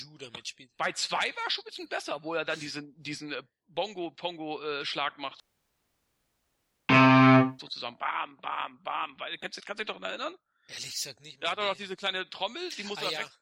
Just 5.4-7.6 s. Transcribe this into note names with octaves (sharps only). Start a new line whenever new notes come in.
C3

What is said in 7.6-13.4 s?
sozusagen. Bam, bam, bam. Weil, kannst, kannst du dich doch erinnern? Ehrlich gesagt nicht. Da hat er doch diese kleine Trommel, die muss ah, er ja.